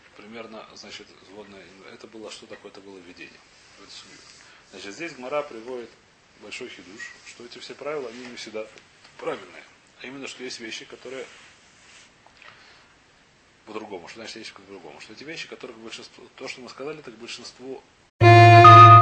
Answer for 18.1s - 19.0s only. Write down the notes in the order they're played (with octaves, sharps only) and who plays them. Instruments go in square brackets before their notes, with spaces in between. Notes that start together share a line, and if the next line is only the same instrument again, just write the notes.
[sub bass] A2 [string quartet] F4
[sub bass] A2 [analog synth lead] D#6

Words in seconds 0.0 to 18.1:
примерно, значит, вводное, это было, что такое, это было введение эту судью. Значит, здесь Гмара приводит большой хидуш, что эти все правила, они не всегда правильные. А именно, что есть вещи, которые по-другому. Что значит вещи по-другому? Что эти вещи, которые к большинству, то, что мы сказали, это к большинству